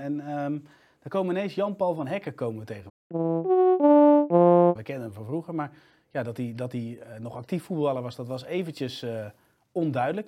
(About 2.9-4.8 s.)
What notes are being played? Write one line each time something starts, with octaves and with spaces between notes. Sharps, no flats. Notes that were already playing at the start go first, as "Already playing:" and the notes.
E3
F#4
D4
F3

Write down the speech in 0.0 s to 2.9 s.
En ehm dan komen ineens Jan-Paul van Hekken komen we tegen.